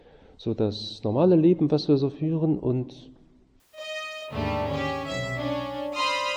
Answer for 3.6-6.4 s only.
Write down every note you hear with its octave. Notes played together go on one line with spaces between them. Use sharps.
D#5
D#2 G#2 D3 G3 A3
C#4 G4
B1 C3 E5
C#4 D4
C5 D5 B5 C6 D#6 F6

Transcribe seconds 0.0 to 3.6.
so das normale Leben, was wir so führen, und